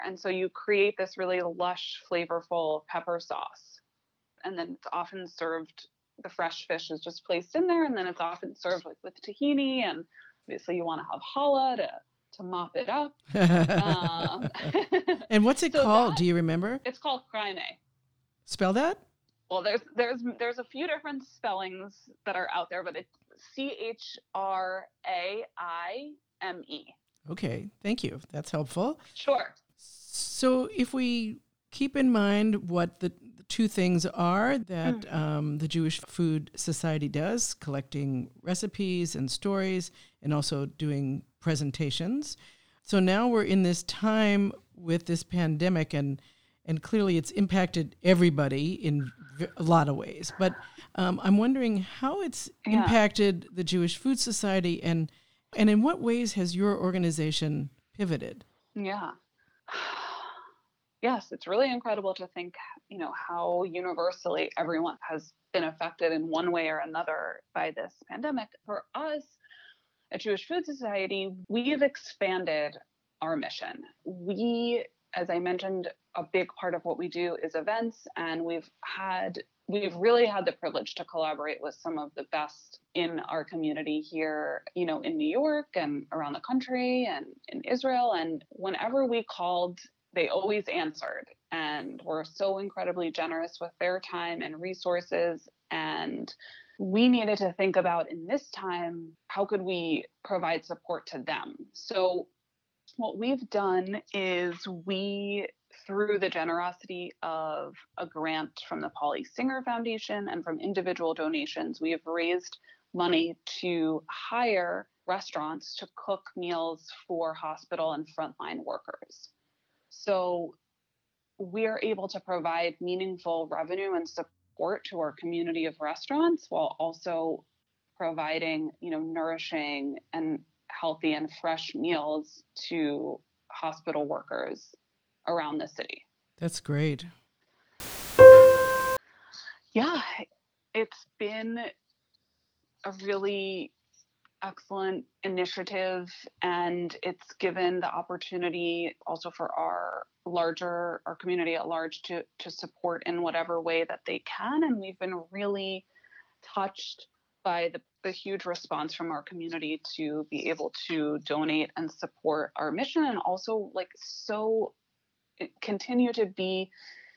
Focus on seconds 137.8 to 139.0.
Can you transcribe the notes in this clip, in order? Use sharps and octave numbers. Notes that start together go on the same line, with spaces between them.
C5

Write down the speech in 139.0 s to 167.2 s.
Yeah, it's been a really excellent initiative and it's given the opportunity also for our larger our community at large to to support in whatever way that they can and we've been really touched by the, the huge response from our community to be able to donate and support our mission and also like so eh, continue to be